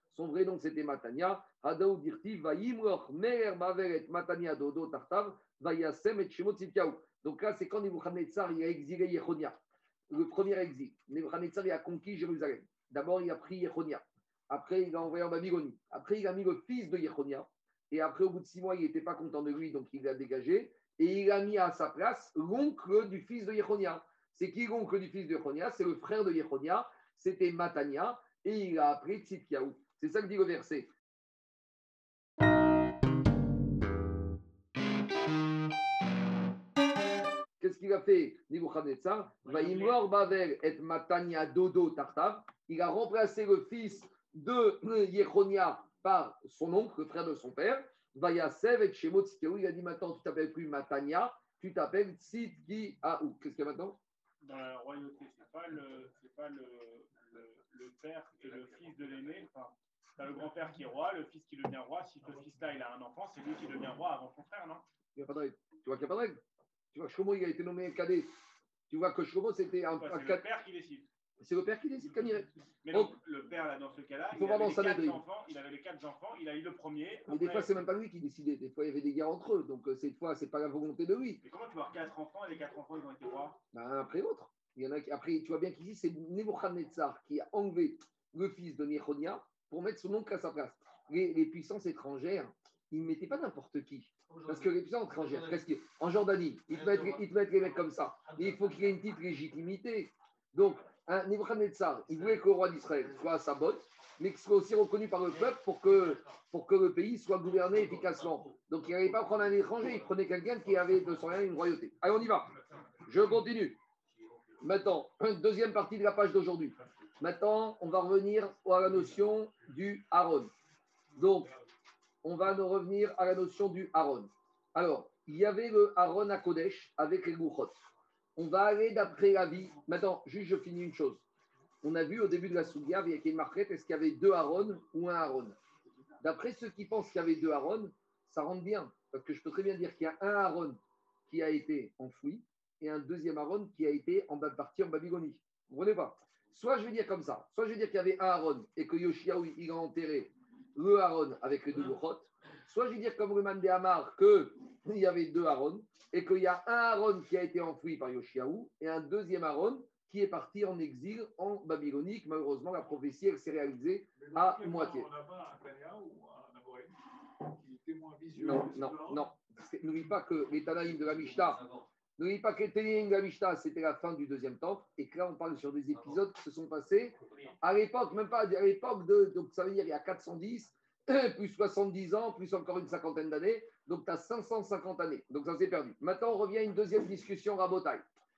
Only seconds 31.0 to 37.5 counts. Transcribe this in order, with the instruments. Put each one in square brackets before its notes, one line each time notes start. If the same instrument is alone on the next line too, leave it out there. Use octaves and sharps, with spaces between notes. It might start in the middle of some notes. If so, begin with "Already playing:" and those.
[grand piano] B1 A#6 [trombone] D#4
[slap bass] C3 D#3
G1 G2 C#3 A#3
E2 G2
[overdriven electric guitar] C3 G#3
E4 G4
D#3
G5
A#2 F#3
[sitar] C#4
G3
D5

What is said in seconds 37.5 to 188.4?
Qu'est-ce qu'il a fait Nebuchadnezzar? Vaïmor Bavel et Matania Dodo Tartav. Il a remplacé le fils de Yechonia par son oncle, le frère de son père. Vayasev et Tzidkiaou. Il a dit maintenant, tu t'appelles plus Matania, tu t'appelles Tzidkiaou. Qu'est-ce qu'il y a maintenant? Dans la royauté, c'est pas le, c'est pas le, le, le père et le fils de l'aîné. Enfin, t'as le grand-père qui est roi, le fils qui devient roi. Si ce fils-là, il a un enfant, c'est lui qui devient roi avant son frère, non? Il n'y a pas de règle. Tu vois qu'il n'y a pas de règle. Tu vois, Shlomo, il a été nommé cadet. Tu vois que Shlomo, c'était un, Ouais, C'est le père qui décide. C'est le père qui décide quand il est. Mais Oh. donc, le père, là, dans ce cas-là, Il avait les quatre enfants, il avait les quatre enfants, il a eu le premier. Mais des fois, c'est même pas lui qui décidait. Des fois, il y avait des guerres entre eux. Donc, euh, cette fois, c'est pas la volonté de lui. Mais comment tu vois quatre enfants et les quatre enfants, ils ont été rois? Ben, un après l'autre. Il y en a qui... Après, tu vois bien qu'ici, c'est Nebuchadnezzar qui a enlevé le fils de Nechonia pour mettre son oncle à sa place. Les, les puissances étrangères, ils ne mettaient pas n'importe qui. Parce que les puissances étrangères, qu'est-ce qu'il- en Jordanie, ils te, mettent, ils te mettent les mecs comme ça. Mais il faut qu'il y ait une petite légitimité. Donc, un Nebuchadnezzar, il voulait que le roi d'Israël soit à sa botte, mais qu'il soit aussi reconnu par le peuple pour que, pour que le pays soit gouverné efficacement. Donc, il n'allait pas prendre un étranger, il prenait quelqu'un qui avait de son rien une royauté. Allez, on y va. Je continue. Maintenant, deuxième partie de la page d'aujourd'hui. Maintenant, on va revenir à la notion du Aaron. Donc, on va nous revenir à la notion du Aaron. Alors, il y avait le Aaron à Kodesh avec les Gouchot. On va aller d'après la vie. Maintenant, juste je finis une chose. On a vu au début de la Soudia, il y a une marquette, est-ce qu'il y avait deux Aaron ou un Aaron? D'après ceux qui pensent qu'il y avait deux Aaron, ça rentre bien. Parce que je peux très bien dire qu'il y a un Aaron qui a été enfoui et un deuxième Aaron qui a été en bas de partie en Babylonie. Vous comprenez pas? Soit je vais dire comme ça, soit je vais dire qu'il y avait un Aaron et que Yoshiaou, il a enterré le Aaron avec les deux Gouchot, soit je vais dire comme le man de Hamar qu'il y avait deux Aaron et qu'il y a un Aaron qui a été enfoui par Yoshiaou et un deuxième Aaron qui est parti en exil en Babylonie. que Malheureusement, la prophétie, elle s'est réalisée à moitié. On n'a pas un Tania ou un qui était moins visuel. Non, non, non. N'oublie pas que les Tanaïm de la Mishnah, n'oublie pas que les Tanaïm de la Mishnah, c'était la fin du deuxième temple, et que là, on parle sur des épisodes qui se sont passés à l'époque, même pas à l'époque de, donc ça veut dire il y a 410, plus 70 ans, plus encore une cinquantaine d'années. Donc, tu as 550 années. Donc, ça s'est perdu. Maintenant, on revient à une deuxième discussion rabotaille.